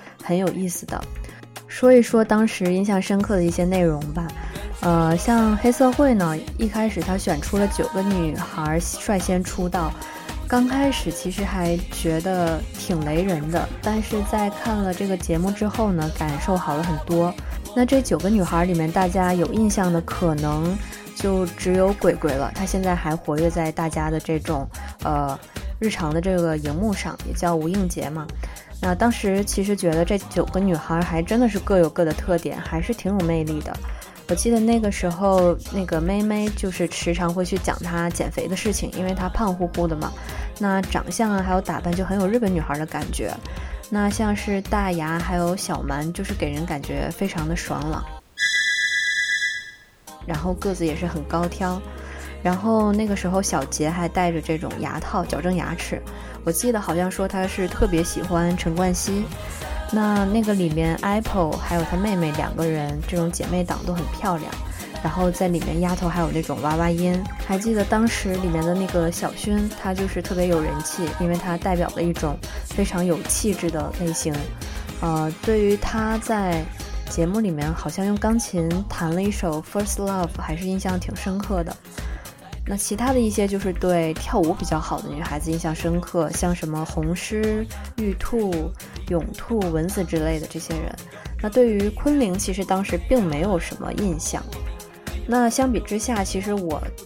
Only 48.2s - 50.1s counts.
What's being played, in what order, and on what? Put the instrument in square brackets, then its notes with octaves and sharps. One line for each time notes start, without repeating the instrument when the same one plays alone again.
[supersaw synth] G#6 A6 B6